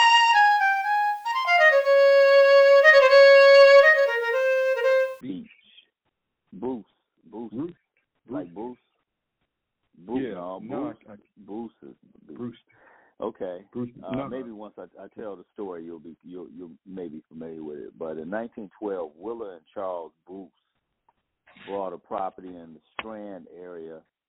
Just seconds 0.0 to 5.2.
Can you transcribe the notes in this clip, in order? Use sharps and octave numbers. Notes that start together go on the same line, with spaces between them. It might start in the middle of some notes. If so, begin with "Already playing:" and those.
Already playing: A#5
G#5
G5
G#5
A#5
C6
F5
D#5
C#5
C#5
D#5
C#5
C5
C#5
D#5
C#5
A#4
A#4
C5
A#4
C5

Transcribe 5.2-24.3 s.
Beach. Bruce. Bruce. Bruce. Like Bruce. Bruce. Yeah, No, no, I, I, Bruce's Beach. Bruce. Okay. Bruce. Uh, no, maybe once I, I tell the story, you'll be you'll you'll may be familiar with it. But in 1912, Willa and Charles Bruce bought a property in the Strand area